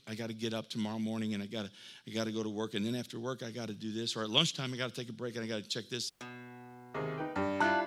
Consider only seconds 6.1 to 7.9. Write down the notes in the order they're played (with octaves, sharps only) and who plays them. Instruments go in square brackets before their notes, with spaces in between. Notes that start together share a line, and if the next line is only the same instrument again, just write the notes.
[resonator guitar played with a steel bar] B2
[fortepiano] D#2 C3 G#4
D#4 B4 G5
[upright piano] G2 [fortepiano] G4
[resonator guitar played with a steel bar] G3 E4 F4 [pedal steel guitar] A5 F#6